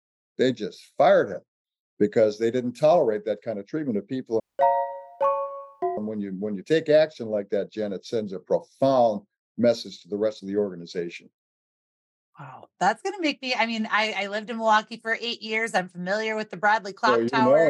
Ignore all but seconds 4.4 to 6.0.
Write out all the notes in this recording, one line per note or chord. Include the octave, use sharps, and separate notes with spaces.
C#5 F5 A#5
C#5 A5 C#6
F#4 F5